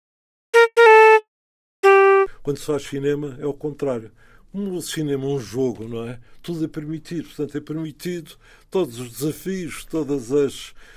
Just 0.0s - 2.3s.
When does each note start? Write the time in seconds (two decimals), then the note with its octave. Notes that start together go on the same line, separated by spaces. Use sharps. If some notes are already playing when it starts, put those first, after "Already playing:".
0.54 A#4
0.77 A#4
0.86 A4
1.83 G4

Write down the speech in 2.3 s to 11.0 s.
quando se faz cinema é o contrário. Como o cinema é um jogo, não é? Tudo é permitido, portanto, é permitido todos os desafios, todas as.